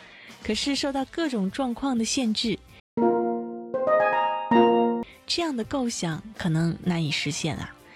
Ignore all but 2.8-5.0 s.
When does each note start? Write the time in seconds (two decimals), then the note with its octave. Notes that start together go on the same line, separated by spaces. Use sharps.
2.97 A#3 F4 A#4
3.74 C5
3.87 D#5
4.00 G#5
4.13 A#5
4.51 A#3 F4 A#5